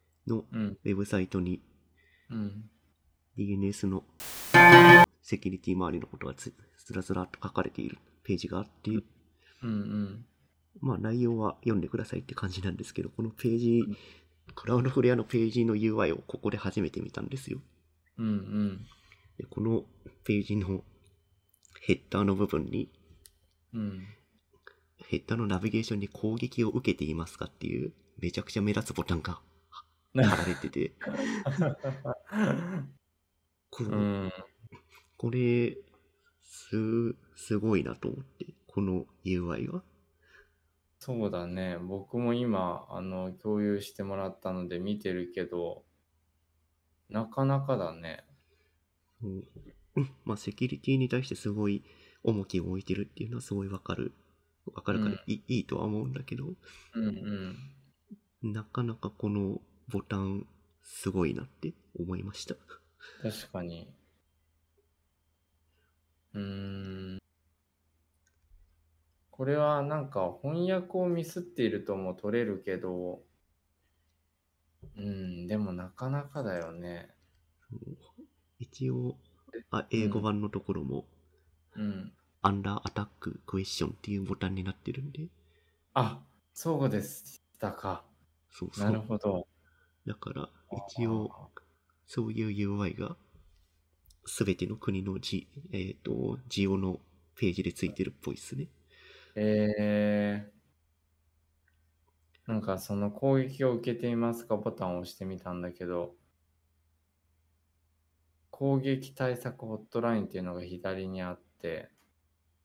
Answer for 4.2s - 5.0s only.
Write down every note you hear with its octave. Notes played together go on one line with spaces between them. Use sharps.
F3
F3
F3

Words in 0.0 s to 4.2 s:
のうん。ウェブサイトにうん。DNS の